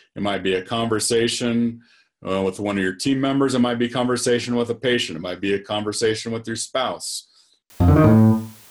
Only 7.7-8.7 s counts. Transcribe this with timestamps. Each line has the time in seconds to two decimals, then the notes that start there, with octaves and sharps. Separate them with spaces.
7.80 F2
7.88 D3
7.96 D#3
8.04 A2